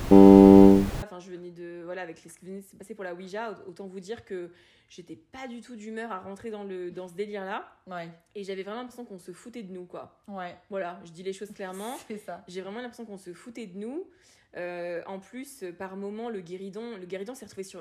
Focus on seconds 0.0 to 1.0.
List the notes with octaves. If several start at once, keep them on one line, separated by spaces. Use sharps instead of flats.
G2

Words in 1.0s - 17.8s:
Enfin, je venais de voilà avec les, ce qui venait de se passer pour la Ouija. Autant vous dire que j'étais pas du tout d'humeur à rentrer dans le dans ce délire-là. Ouais, Et j'avais vraiment l'impression qu'on se foutait de nous, quoi. ouais. Voilà, je dis les choses clairement. C'est ça. J'ai vraiment l'impression qu'on se foutait de nous. Euh, en plus, par moment, le guéridon, le guéridon s'est retrouvé sur.